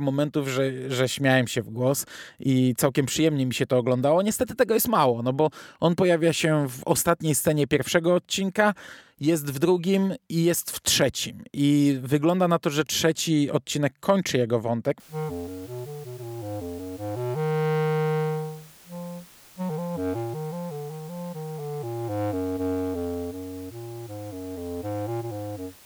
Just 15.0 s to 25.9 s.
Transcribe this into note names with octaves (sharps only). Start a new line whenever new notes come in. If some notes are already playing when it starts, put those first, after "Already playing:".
D#3
F2
F#2
B2
D3
B2
B2
A#2
G#2
F2
F#2
G#2
B2
D#3
F3
F#3
D#3
F3
F#2
A#2
D#3
F3
D3
D#3
F3
D#3
D3
A#2
G#2
F#2
F#2
F2
F#2
A#2
G#2
F#2
F2
G#2
A#2
A#2
G#2
F#2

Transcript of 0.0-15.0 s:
momentów, że śmiałem się w głos i całkiem przyjemnie mi się to oglądało. Niestety tego jest mało, no bo on pojawia się w ostatniej scenie pierwszego odcinka, jest w drugim i jest w trzecim. I wygląda na to, że trzeci odcinek kończy jego wątek.